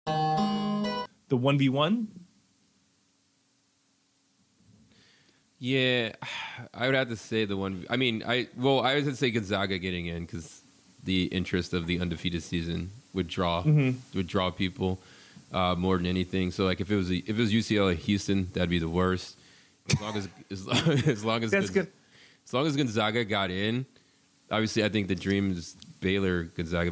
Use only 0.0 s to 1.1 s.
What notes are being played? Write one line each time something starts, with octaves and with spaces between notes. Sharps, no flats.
D#3
G#3
B4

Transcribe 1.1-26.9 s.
The one v one. Yeah, I would have to say the one. I mean, I well, I would say Gonzaga getting in because the interest of the undefeated season would draw would draw people uh, more than anything. So like if it was if it was UCLA Houston, that'd be the worst. As long as as long as, long as That's good. As long as Gonzaga got in, obviously I think the dream is Baylor Gonzaga.